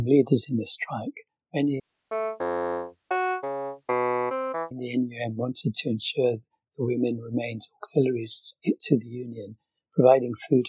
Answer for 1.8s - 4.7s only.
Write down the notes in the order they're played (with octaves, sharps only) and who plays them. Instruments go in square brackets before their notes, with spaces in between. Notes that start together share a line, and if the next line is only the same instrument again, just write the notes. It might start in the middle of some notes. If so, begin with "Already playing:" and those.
[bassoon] A3
F2
F#4
C#3
B2
C4
E3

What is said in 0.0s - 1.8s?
leaders in the strike. Many